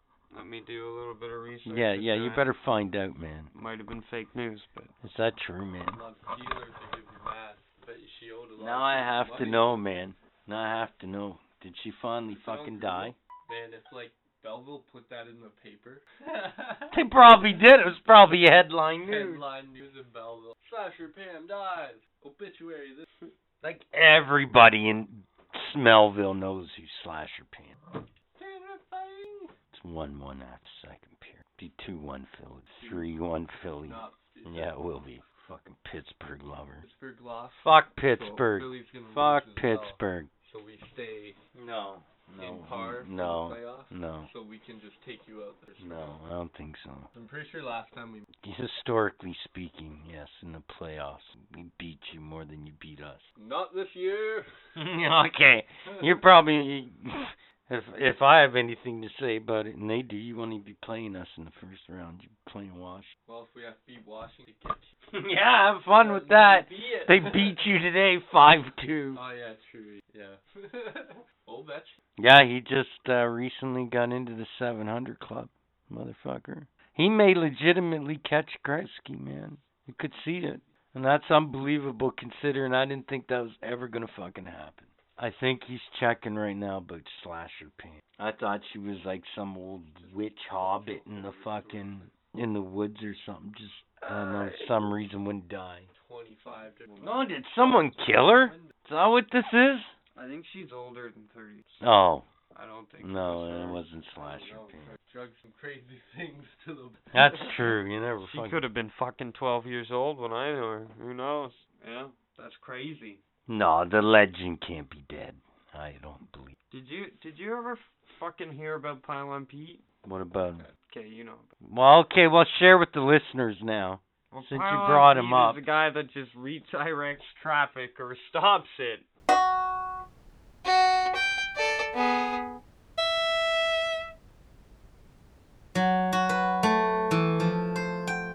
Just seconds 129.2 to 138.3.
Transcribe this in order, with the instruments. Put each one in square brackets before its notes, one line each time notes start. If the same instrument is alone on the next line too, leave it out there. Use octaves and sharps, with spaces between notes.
[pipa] F#4
[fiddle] F#4
G5
A4 D5
B3 G#4
[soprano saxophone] E5
[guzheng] F#3
F#4
B4
A3
E3
F3
C5
G5